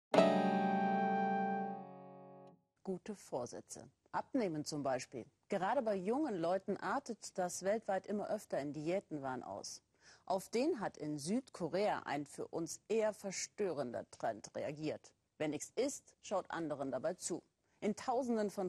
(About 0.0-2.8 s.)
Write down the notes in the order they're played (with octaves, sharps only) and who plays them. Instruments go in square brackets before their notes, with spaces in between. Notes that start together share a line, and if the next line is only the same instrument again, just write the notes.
[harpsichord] C#3 F#3 D#4 [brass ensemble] G3 A3 [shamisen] D4 E5 [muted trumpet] G5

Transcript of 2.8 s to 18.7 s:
gute Vorsätze. Abnehmen zum Beispiel. Gerade bei jungen Leuten artet das weltweit immer öfter in Diätenwahn aus. Auf den hat in Südkorea ein für uns eher verstörender Trend reagiert. Wer nichts isst, schaut anderen dabei zu in Tausenden von